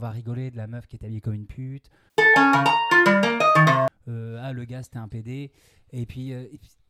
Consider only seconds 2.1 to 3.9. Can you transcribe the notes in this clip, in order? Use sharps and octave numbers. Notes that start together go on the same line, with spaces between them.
A4
C#4
C#3
A#5
F4
G3
A#3
D#5
D#3
C3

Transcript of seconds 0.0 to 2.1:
va rigoler de la meuf qui est habillée comme une pute.